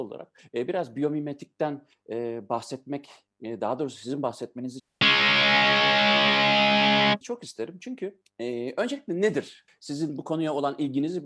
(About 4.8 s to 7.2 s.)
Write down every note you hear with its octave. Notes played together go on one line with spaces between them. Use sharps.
G#3 C#4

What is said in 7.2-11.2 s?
çok isterim. Çünkü e, öncelikle nedir? Sizin bu konuya olan ilginizi